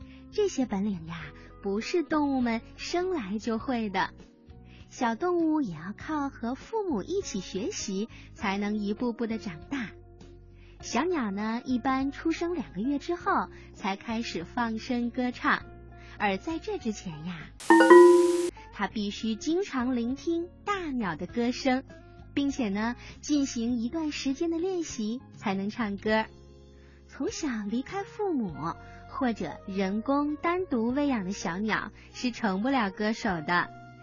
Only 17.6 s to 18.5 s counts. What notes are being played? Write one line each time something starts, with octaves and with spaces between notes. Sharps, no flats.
E4
C5
F4